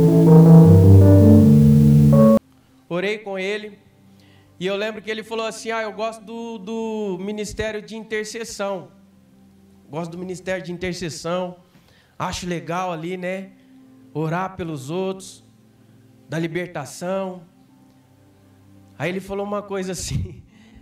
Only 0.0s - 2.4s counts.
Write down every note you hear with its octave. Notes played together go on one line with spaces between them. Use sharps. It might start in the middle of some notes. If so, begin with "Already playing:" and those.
Already playing: E3 C#4 A4
E4
E3 A#4
E3
G2
G2
D4
A3
D3
E2
D3
D3
A3 C#5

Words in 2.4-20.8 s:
Orei com ele. E eu lembro que ele falou assim: Ah, eu gosto do, do ministério de intercessão. Gosto do ministério de intercessão. Acho legal ali, né? Orar pelos outros, da libertação. Aí ele falou uma coisa assim: